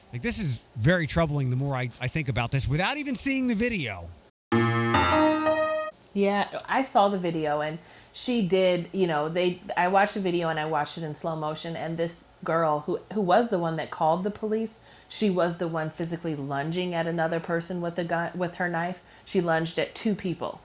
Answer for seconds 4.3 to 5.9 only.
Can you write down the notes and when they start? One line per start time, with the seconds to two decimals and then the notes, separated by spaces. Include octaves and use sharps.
4.52 A#2
4.94 F2
5.12 D#4
5.46 D#5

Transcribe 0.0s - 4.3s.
Like this is very troubling. The more I, I think about this, without even seeing the video.